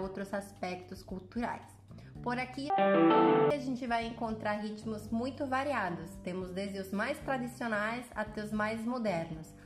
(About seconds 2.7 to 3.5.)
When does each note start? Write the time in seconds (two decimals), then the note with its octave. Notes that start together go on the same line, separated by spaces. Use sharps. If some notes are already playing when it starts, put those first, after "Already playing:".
Already playing: G4
2.78 G3
2.94 E3
3.10 E2 A4
3.27 D3